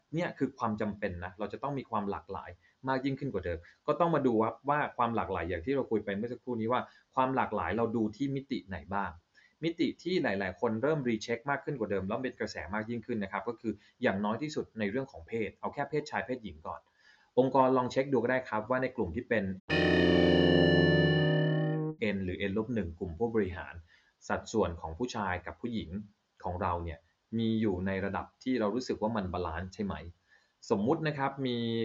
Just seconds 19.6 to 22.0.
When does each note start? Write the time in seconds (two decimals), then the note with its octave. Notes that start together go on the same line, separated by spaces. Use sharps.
19.70 F2 D#3 C4 D4 F#4 D5 D#5